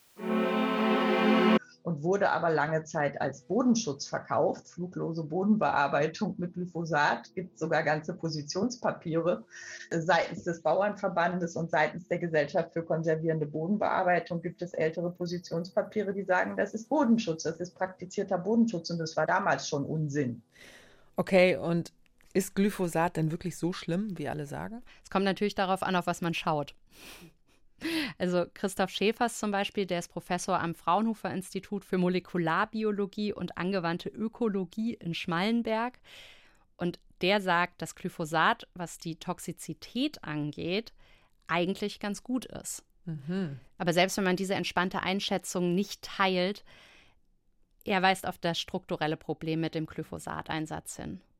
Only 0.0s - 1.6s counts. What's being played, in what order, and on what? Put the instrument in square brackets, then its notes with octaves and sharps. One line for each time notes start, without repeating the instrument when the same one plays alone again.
[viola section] F#3 A3 C4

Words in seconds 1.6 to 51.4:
und wurde aber lange Zeit als Bodenschutz verkauft. Fluglose Bodenbearbeitung mit Glyphosat gibt sogar ganze Positionspapiere seitens des Bauernverbandes und seitens der Gesellschaft für konservierende Bodenbearbeitung gibt es ältere Positionspapiere, die sagen, das ist Bodenschutz, das ist praktizierter Bodenschutz und das war damals schon Unsinn. Okay, und ist Glyphosat denn wirklich so schlimm, wie alle sagen? Es kommt natürlich darauf an, auf was man schaut. Also Christoph Schäfers zum Beispiel, der ist Professor am Fraunhofer Institut für Molekularbiologie und angewandte Ökologie in Schmallenberg. Und der sagt, dass Glyphosat, was die Toxizität angeht, eigentlich ganz gut ist. Mhm. Aber selbst wenn man diese entspannte Einschätzung nicht teilt, er weist auf das strukturelle Problem mit dem Glyphosateinsatz hin.